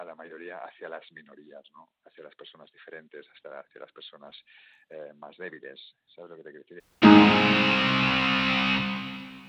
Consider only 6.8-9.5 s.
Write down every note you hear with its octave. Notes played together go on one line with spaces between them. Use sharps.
C2 G#2 G#3 D#4